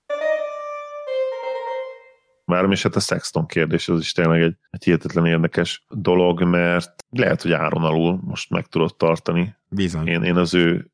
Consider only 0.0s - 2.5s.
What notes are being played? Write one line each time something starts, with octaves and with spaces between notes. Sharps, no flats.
D5
D#5
D5
C5
A#4
C5
A#4
C5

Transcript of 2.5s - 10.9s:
várom, és hát a Sexton kérdés az is tényleg egy, egy hihetetlen érdekes dolog, mert lehet, hogy áron alul most meg tudod tartani. Bizony. Én, én az ő